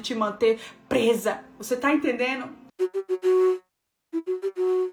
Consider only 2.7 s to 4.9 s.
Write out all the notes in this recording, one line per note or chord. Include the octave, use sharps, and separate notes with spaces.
F#4
G4
F#4
F#4
E4
F#4
G4
F#4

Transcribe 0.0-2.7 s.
te manter presa. Você tá entendendo?